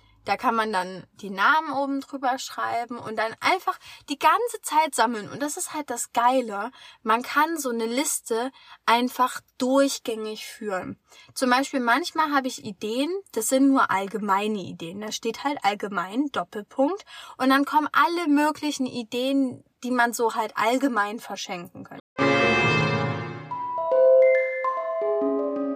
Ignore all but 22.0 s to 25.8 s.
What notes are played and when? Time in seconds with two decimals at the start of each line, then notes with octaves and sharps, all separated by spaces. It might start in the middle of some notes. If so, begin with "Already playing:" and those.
22.19 A#2 C#3 C#4 C5 D6 B6
22.40 D2 F#4 A#4 D6
22.63 G#2 B2 D#3
23.51 B5
23.78 E5
23.92 C5
24.22 C7
24.35 A6
24.64 C6
24.77 E5
25.01 G#4
25.21 C#4
25.39 D5
25.56 C#4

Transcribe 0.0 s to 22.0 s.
Da kann man dann die Namen oben drüber schreiben und dann einfach die ganze Zeit sammeln. Und das ist halt das Geile. Man kann so eine Liste einfach durchgängig führen. Zum Beispiel manchmal habe ich Ideen, das sind nur allgemeine Ideen. Da steht halt allgemein, Doppelpunkt. Und dann kommen alle möglichen Ideen, die man so halt allgemein verschenken könnte.